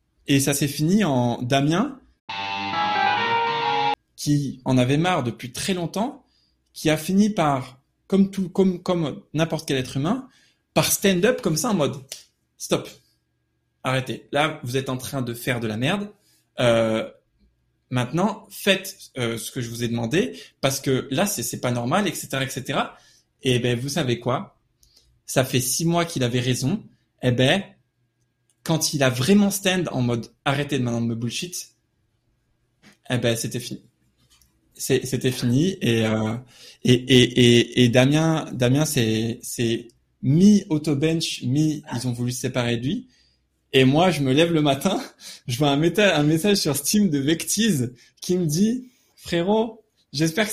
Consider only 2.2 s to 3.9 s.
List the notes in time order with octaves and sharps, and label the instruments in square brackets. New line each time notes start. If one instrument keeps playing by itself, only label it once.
[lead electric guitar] G2
[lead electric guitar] G#2 [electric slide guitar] E4
[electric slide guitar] G4
B4
[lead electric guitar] A#2 [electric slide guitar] A#4
[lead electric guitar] D3
C#3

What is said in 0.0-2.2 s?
et ça s'est fini en Damien